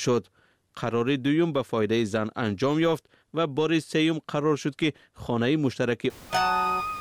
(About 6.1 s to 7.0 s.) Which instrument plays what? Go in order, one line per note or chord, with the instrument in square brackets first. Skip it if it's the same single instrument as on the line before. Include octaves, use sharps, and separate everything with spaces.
[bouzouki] F#3 F#5 A5 [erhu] D#6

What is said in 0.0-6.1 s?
шуд қарори дуюм ба фоидаи зан анҷом ёфт ва бори сеюм қарор шуд ки хонаи муштараки